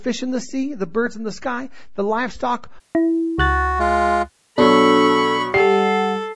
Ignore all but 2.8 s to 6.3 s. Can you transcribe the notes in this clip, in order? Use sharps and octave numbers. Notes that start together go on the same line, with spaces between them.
E4
C#2 F#4 F#6 A6
G#3 F4
B2 F#3 D4 A4 B5 C#6
G3 A4 F#5 C7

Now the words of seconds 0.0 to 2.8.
fish in the sea, the birds in the sky, the livestock,